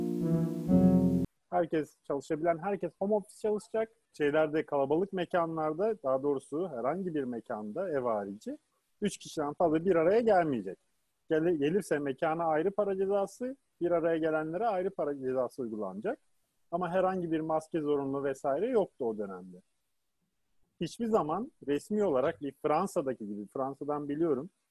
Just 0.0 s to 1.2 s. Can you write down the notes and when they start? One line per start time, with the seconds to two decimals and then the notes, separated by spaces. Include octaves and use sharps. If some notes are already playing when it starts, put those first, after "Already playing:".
Already playing: F3 A#3 D4 F4
0.22 E3
0.70 F2 C3 F3 F#3